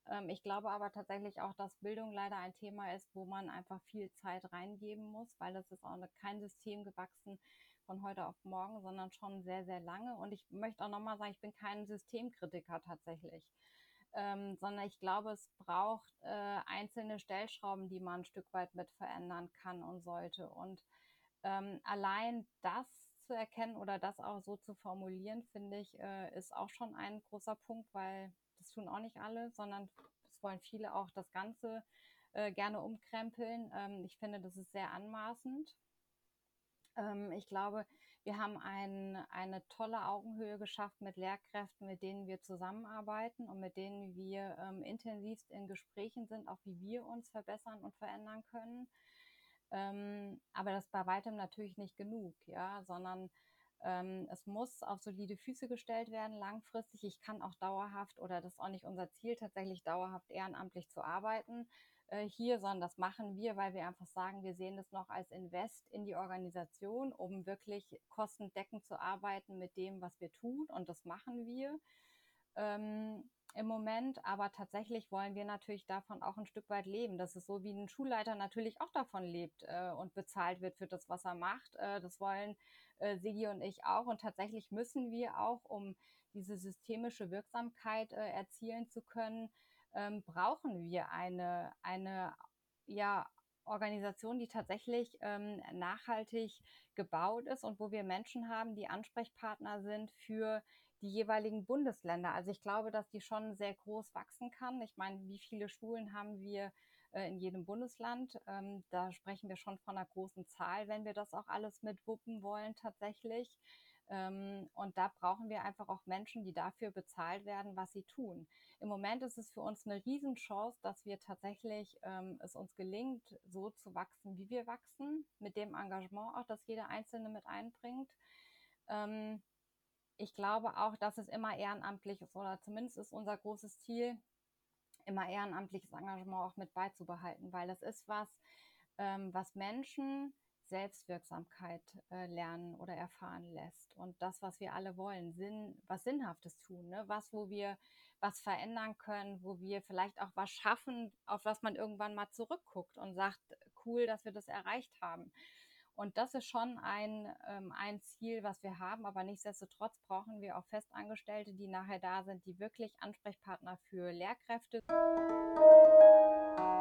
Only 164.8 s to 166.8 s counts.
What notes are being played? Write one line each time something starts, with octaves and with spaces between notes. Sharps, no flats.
E4
B5
A4
D#4
C5
D#4
G#5
F#3